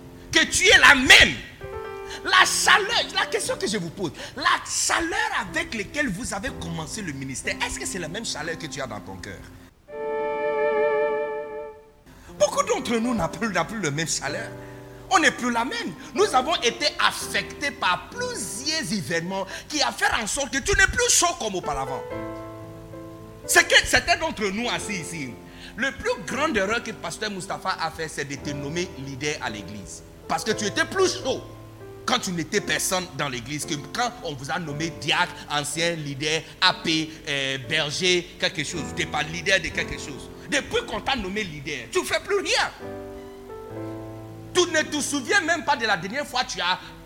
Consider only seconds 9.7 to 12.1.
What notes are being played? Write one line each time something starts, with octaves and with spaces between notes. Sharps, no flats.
A4 D5